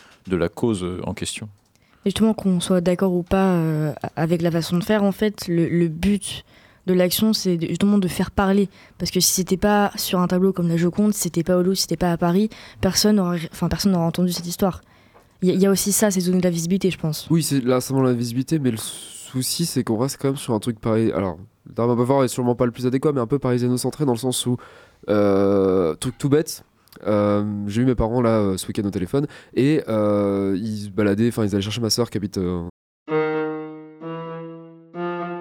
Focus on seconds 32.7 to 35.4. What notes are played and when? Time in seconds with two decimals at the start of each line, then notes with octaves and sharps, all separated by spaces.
33.09 D#3
34.02 E3
34.95 F3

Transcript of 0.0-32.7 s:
de la cause euh, en question. Justement, qu'on soit d'accord ou pas euh, avec la façon de faire, en fait, le, le but de l'action, c'est justement de faire parler. Parce que si c'était pas sur un tableau comme la Joconde, si c'était pas au Louvre, si c'était pas à Paris, personne n'aurait enfin, personne entendu cette histoire. Il y, a aussi ça, c'est donner de la visibilité, je pense. Oui, c'est là seulement la visibilité, mais le souci, c'est qu'on reste quand même sur un truc pareil. Alors, Darma Bavard est sûrement pas le plus adéquat, mais un peu parisiano-centré dans le sens où, euh, truc tout bête, j'ai eu mes parents là euh, ce week-end au téléphone et euh, ils se baladaient, enfin ils allaient chercher ma soeur qui habite,